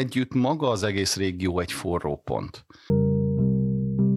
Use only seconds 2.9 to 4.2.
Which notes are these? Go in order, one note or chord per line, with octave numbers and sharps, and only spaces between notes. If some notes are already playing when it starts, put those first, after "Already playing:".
Already playing: F2 C#3 G3 A#4
C2 C3 G3
C3 G3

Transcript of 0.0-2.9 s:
együtt maga az egész régió egy forró pont.